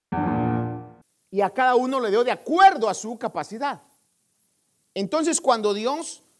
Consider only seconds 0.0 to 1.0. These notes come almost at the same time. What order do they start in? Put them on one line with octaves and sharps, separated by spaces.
E2 G2 F3 A#2